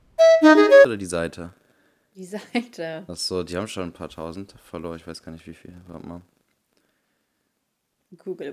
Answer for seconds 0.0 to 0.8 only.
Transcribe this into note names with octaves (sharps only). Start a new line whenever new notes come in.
E5
D#4
G#4
C#5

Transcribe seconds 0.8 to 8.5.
oder die Seite? Die Seite. Ach so, die haben schon ein paar tausend Follower, ich weiß gar nicht wie viel. Warte mal. Google